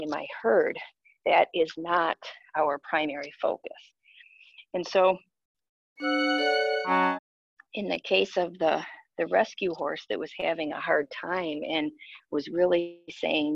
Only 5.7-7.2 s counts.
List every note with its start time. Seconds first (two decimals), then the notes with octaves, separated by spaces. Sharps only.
6.00 D4 C5 F#5 E6 F#6 C#7
6.38 A4 C#5 D5
6.87 F#3 C#4 D#5 G#5 A5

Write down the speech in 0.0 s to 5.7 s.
in my herd, that is not our primary focus. And so,